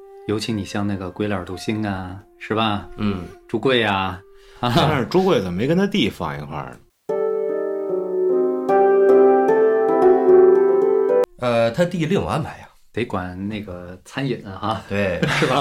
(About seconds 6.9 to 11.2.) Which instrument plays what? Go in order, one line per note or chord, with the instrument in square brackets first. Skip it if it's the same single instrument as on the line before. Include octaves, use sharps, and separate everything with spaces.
[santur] G3 A4
D#4
F#3
C4 D#4
G3 G4
C4 E4 G4
A3 A4
C4 E4
F#4
F#3 G4
A4
C4 E4
A4
G3 B4